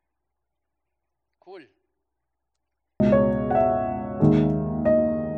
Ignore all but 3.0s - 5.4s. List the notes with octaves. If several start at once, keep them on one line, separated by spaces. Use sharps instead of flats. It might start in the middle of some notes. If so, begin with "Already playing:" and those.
Already playing: C#2 B2 G#3 D#5
C#5
F#5
E5
D#2 D#3 G#3
D#5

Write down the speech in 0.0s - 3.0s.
Cool.